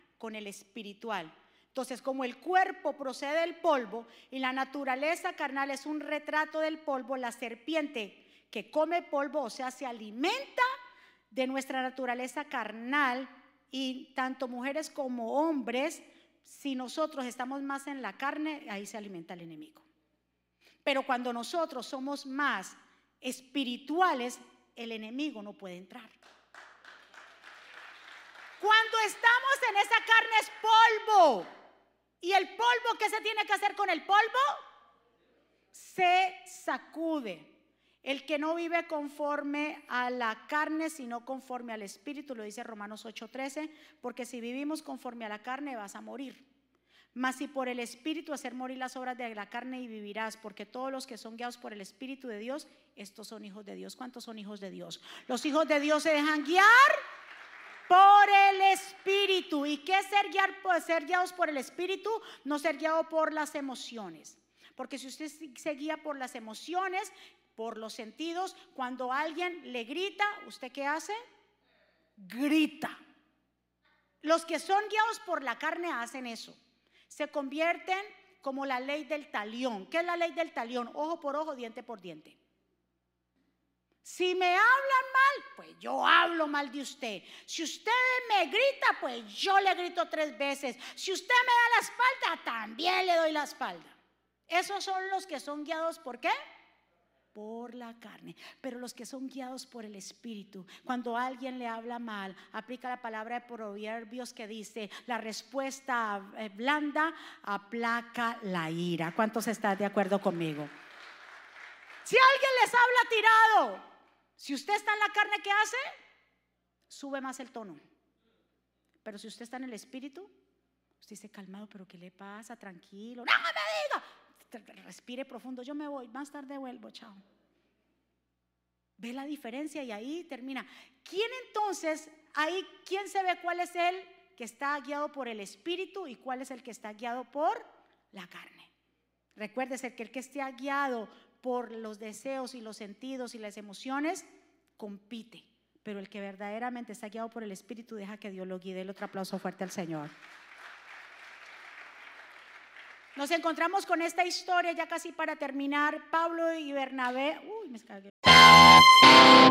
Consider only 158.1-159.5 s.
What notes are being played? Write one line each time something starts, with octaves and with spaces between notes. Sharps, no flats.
E2 C6
C3 E3